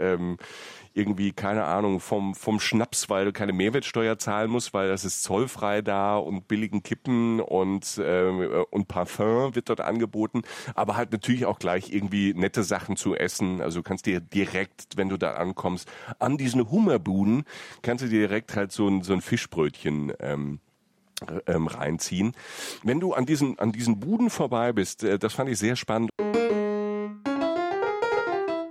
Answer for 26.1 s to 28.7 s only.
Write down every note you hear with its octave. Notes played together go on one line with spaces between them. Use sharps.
G#3
A#3
G#3
C#4
C#4
E4
F4
G4
A#4
G#4
A#4
G#4
A#4
F4
G4
E4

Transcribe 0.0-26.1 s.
Ähm, irgendwie, keine Ahnung, vom, vom Schnaps, weil du keine Mehrwertsteuer zahlen musst, weil das ist zollfrei da und billigen Kippen und, äh, und Parfum wird dort angeboten, aber halt natürlich auch gleich irgendwie nette Sachen zu essen. Also du kannst dir direkt, wenn du da ankommst, an diesen Hummerbuden, kannst du dir direkt halt so ein, so ein Fischbrötchen ähm, ähm, reinziehen. Wenn du an diesen an diesen Buden vorbei bist, äh, das fand ich sehr spannend,